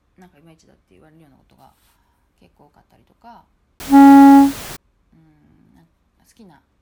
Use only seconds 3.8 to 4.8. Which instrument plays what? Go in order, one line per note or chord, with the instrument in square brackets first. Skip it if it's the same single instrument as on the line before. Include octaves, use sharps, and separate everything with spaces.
[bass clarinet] C#4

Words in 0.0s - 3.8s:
なんかいまいちだって言われるようなことが結構多かったりとか